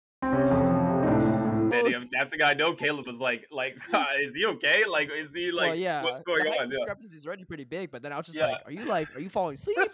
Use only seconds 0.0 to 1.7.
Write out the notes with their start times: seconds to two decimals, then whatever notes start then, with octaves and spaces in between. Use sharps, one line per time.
0.22 C4
0.33 C3 C#4
0.51 F2
0.70 F3
0.89 C3
1.03 D#4
1.07 A2 D4
1.26 A2
1.45 A2